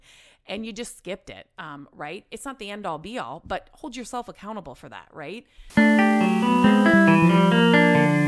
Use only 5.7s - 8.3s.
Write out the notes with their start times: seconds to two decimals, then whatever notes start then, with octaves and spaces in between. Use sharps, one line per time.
5.77 A3 D4
5.99 G4
6.21 F#3
6.42 B3
6.64 G#3 C4
6.86 E4
6.93 G3
7.08 E3
7.22 F3
7.29 G3
7.52 A#3
7.74 D4
7.95 D3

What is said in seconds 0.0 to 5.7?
and you just skipped it um, right? It's not the end all be all but hold yourself accountable for that right?